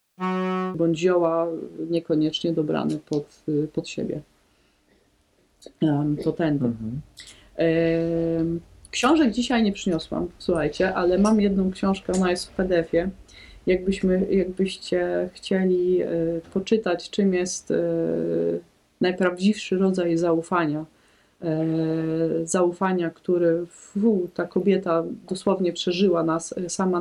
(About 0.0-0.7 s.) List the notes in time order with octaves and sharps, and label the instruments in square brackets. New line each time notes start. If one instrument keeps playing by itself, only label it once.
[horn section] F#3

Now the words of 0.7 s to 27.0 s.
bądź zioła niekoniecznie dobrane pod, pod siebie. To ten. Mhm. Książek dzisiaj nie przyniosłam, słuchajcie, ale mam jedną książkę, ona jest w PDF-ie. Jakbyśmy, jakbyście chcieli e, poczytać, czym jest e, najprawdziwszy rodzaj zaufania, E, zaufania, który ta kobieta dosłownie przeżyła nas, sama